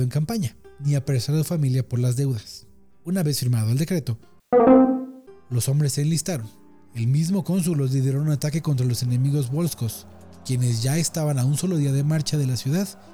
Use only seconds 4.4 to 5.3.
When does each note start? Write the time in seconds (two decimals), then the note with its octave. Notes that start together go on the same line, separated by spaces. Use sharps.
4.53 B3
4.60 A#3
4.67 C4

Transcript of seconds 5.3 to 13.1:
los hombres se enlistaron el mismo cónsul los lideró un ataque contra los enemigos volscos, quienes ya estaban a un solo día de marcha de la ciudad